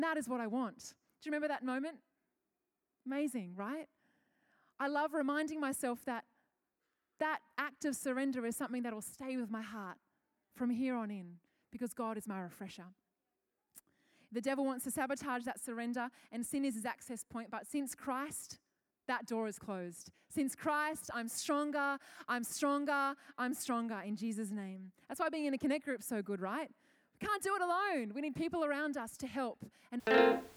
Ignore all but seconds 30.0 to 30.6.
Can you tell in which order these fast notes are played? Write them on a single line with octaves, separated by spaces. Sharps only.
A3 C4 A#3 F4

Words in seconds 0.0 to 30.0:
that is what I want. Do you remember that moment? Amazing, right? I love reminding myself that that act of surrender is something that will stay with my heart from here on in because God is my refresher. The devil wants to sabotage that surrender, and sin is his access point. But since Christ, that door is closed. Since Christ, I'm stronger, I'm stronger, I'm stronger in Jesus' name. That's why being in a connect group is so good, right? We can't do it alone. We need people around us to help and